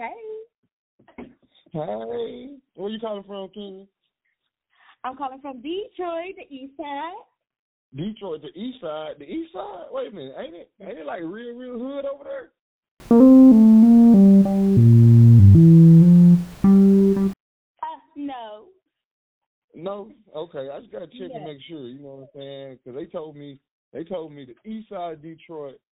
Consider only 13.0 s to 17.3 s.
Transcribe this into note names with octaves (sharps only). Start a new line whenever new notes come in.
A#3
C4
A3
A#3
G3
G3
A#2
G2
E3
F3
G3
G3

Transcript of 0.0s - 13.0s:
Hey. Hey. Where you calling from, Kenya? I'm calling from Detroit, the east side. Detroit, the east side. The east side? Wait a minute. Ain't it ain't it like real, real hood over there?